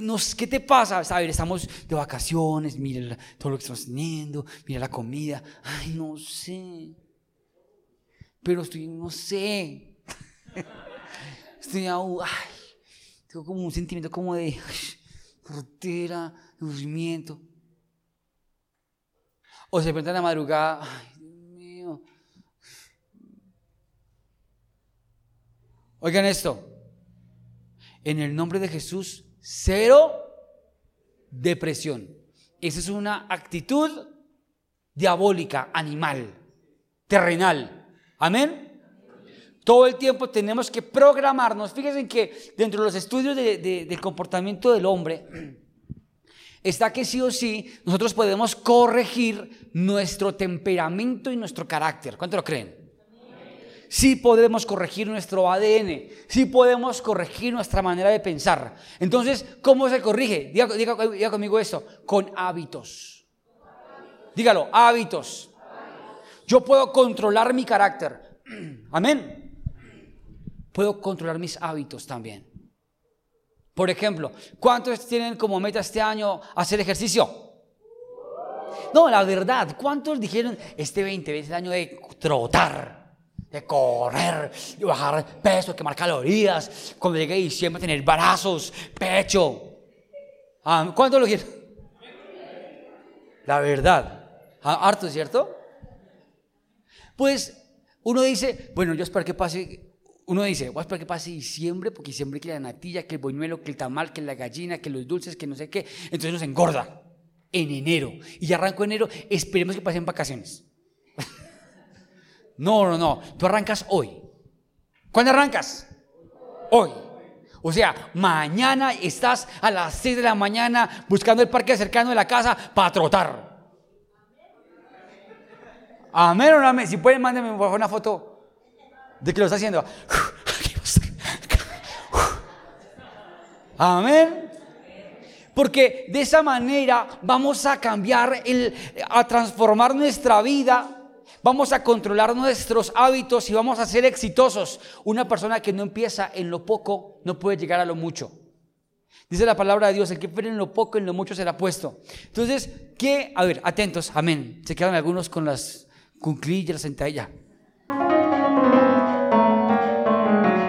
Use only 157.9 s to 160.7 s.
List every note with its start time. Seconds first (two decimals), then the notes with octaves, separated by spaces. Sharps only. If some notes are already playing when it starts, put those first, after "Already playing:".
Already playing: C#4 C6
158.00 F4 G#5
158.10 D#4
158.19 F#5
158.32 C#4
158.39 D#5
158.44 C#4
158.57 C4 C6
158.64 B3
158.73 C4 G#5
158.94 B3 E5
159.13 C#5
159.32 A3 A#5
159.51 F#5
159.69 A#3 G5
159.88 D5
160.06 A3 C6
160.25 G#3 G5
160.44 F#3 F5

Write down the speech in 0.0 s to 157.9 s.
¿qué te pasa? A ver, estamos de vacaciones, mira todo lo que estamos teniendo, mira la comida. Ay, no sé. Pero estoy, no sé. Estoy, ay, tengo como un sentimiento como de rutera, de O se pregunta en la madrugada, ay, Dios mío. Oigan esto. En el nombre de Jesús, cero depresión. Esa es una actitud diabólica, animal, terrenal. Amén. Todo el tiempo tenemos que programarnos. Fíjense que dentro de los estudios del comportamiento del hombre, está que sí o sí nosotros podemos corregir nuestro temperamento y nuestro carácter. ¿Cuánto lo creen? Sí podemos corregir nuestro ADN, sí podemos corregir nuestra manera de pensar. Entonces, ¿cómo se corrige? Diga, diga conmigo esto, con hábitos. Dígalo, hábitos. Yo puedo controlar mi carácter. Amén puedo controlar mis hábitos también. Por ejemplo, ¿cuántos tienen como meta este año hacer ejercicio? No, la verdad, ¿cuántos dijeron este 20 es el año de trotar, de correr, de bajar peso, quemar calorías, cuando llegue diciembre tener brazos, pecho? Ah, ¿Cuántos lo quieren? La verdad, ah, harto, ¿cierto? Pues uno dice, bueno, yo espero que pase uno dice, voy a esperar que pase diciembre, porque diciembre que la natilla, que el boñuelo, que el tamal, que la gallina, que los dulces, que no sé qué. Entonces nos engorda en enero. Y ya arranco enero, esperemos que pasen vacaciones. no, no, no. Tú arrancas hoy. ¿Cuándo arrancas? Hoy. O sea, mañana estás a las 6 de la mañana buscando el parque cercano de la casa para trotar. Amén o no amén. Si pueden, mándenme una foto de que lo está haciendo. Amén. Porque de esa manera vamos a cambiar, el, a transformar nuestra vida Vamos a controlar nuestros hábitos y vamos a ser exitosos. Una persona que no empieza en lo poco no puede llegar a lo mucho. Dice la palabra de Dios, el que espera en lo poco, en lo mucho será puesto. Entonces, ¿qué? A ver, atentos, amén. Se quedan algunos con las cunclillas, la sentadilla.